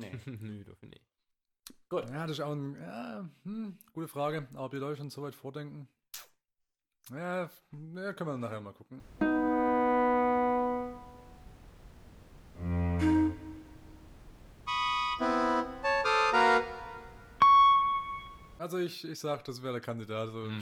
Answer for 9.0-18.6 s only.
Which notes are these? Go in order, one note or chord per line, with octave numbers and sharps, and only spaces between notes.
B3 D#4
F2
D#4
B5 C#6 D#6
B3 C4 E4
C#5 A5
A4 C5 D6 D#6 F6
A#3 F#4 A#4 B4 F5 A#5
C#6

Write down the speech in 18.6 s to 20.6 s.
Also ich, ich sag, das wäre der Kandidat. So Mhm.